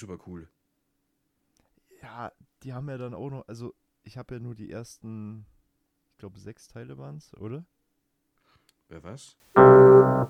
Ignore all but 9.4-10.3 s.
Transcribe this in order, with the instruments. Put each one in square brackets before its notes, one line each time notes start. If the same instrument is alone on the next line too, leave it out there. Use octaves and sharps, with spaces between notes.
[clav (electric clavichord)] B1 C3 G3 [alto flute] G4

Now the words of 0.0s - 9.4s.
super cool. Ja, die haben ja dann auch noch, also ich habe ja nur die ersten, ich glaube sechs Teile waren es, oder? Wer was?